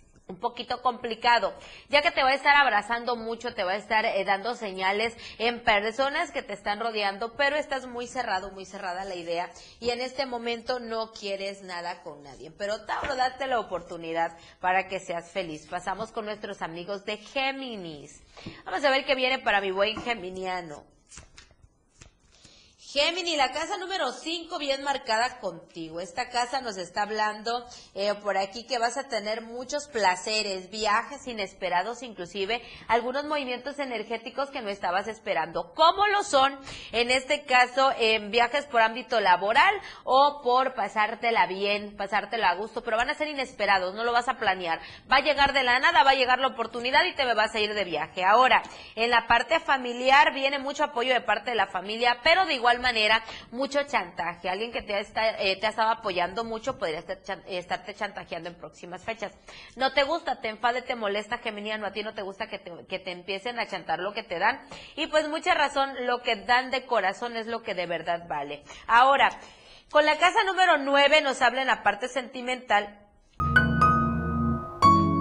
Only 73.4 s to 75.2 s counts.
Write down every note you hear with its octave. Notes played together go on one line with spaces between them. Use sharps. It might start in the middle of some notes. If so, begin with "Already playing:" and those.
Already playing: D#2 C#3 E3 A#3 D#6
F#6
D#6
F#2 E3 G#3 C#4 E4 C#6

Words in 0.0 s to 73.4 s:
un poquito complicado, ya que te va a estar abrazando mucho, te va a estar eh, dando señales en personas que te están rodeando, pero estás muy cerrado, muy cerrada la idea y en este momento no quieres nada con nadie. Pero Tauro, date la oportunidad para que seas feliz. Pasamos con nuestros amigos de Géminis. Vamos a ver qué viene para mi buen geminiano. Gemini, la casa número 5 bien marcada contigo. Esta casa nos está hablando eh, por aquí que vas a tener muchos placeres, viajes inesperados, inclusive algunos movimientos energéticos que no estabas esperando. ¿Cómo lo son? En este caso, en viajes por ámbito laboral o por pasártela bien, pasártela a gusto, pero van a ser inesperados, no lo vas a planear. Va a llegar de la nada, va a llegar la oportunidad y te vas a ir de viaje. Ahora, en la parte familiar viene mucho apoyo de parte de la familia, pero de igual manera mucho chantaje. Alguien que te, está, eh, te ha estado apoyando mucho podría estar, estarte chantajeando en próximas fechas. No te gusta, te enfade, te molesta, Geminiano, a ti no te gusta que te, que te empiecen a chantar lo que te dan. Y pues mucha razón, lo que dan de corazón es lo que de verdad vale. Ahora, con la casa número 9 nos habla en la parte sentimental